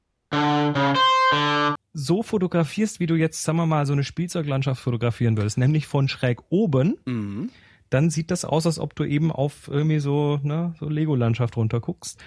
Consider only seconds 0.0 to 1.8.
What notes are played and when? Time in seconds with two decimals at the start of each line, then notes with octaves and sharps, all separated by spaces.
0.33 D3
0.75 C#3
0.96 C5
1.32 D3